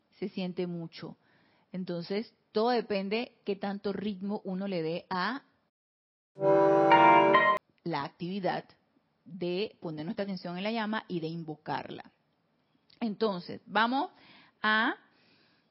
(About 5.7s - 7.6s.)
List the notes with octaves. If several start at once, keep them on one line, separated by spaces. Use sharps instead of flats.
D3 E3 G3
A#3 F4 A#4
D#5 C6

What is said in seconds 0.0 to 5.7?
se siente mucho. Entonces, todo depende qué tanto ritmo uno le dé a